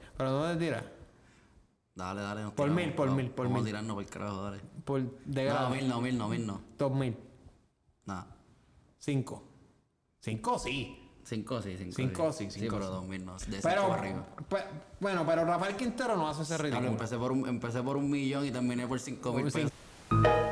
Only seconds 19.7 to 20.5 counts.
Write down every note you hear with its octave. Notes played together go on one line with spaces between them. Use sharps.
G#1 A2 D#6
A#4 B4 D#5 G#5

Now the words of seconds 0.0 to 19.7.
Pero no te tiras. Dale, dale. nos Por tiramos. mil, por Vamos- mil, por vamos mil. a tirarnos por el carajo, dale. Por de No, grado. mil no, mil no, mil no. Dos mil. Nada. Cinco. Cinco sí. Cinco sí, cinco, Cinco sí, pero no. De Pero, arriba. pe- bueno, pero Rafael Quintero no hace ese Claro, ridículo. empecé por, un, empecé por un millón y terminé por cinco mil pesos.